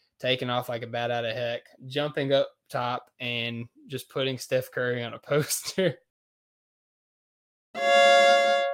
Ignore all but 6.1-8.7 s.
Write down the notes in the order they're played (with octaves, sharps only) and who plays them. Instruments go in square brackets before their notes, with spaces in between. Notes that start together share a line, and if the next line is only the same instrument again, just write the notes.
[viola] C#5 F5